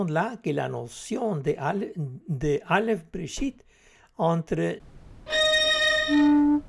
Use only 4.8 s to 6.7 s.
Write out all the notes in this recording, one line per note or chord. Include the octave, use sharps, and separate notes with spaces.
D#5 A#6
D4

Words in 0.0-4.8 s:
là que la notion de, de Aleph Bereshit entre,